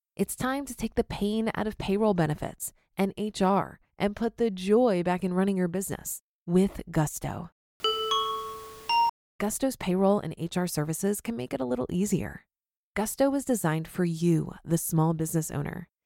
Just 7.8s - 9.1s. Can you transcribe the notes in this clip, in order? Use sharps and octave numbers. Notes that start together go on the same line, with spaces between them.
A4
C#6
A#5